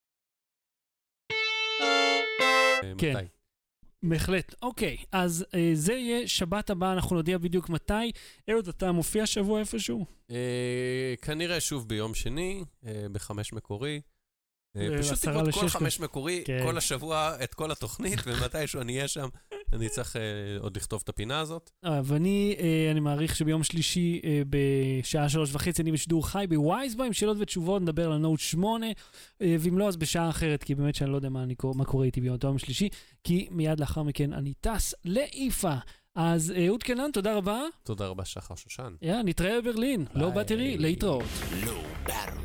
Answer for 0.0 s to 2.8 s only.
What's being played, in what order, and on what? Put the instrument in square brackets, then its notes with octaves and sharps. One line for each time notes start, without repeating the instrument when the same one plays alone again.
[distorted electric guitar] A4
[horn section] C#4 A#4 F5
[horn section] C4 [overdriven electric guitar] C5 [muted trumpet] E5